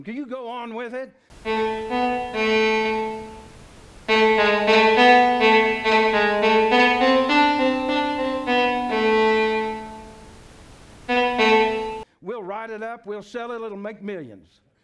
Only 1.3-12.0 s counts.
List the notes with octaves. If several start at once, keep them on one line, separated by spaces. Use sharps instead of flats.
A3
B3
A3
A3
G#3
A3
B3
A3
A3
G#3
A3
B3
C4
D4
C4
D4
C4
B3
A3
B3
A3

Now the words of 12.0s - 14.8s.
We'll write it up, we'll sell it, it'll make millions.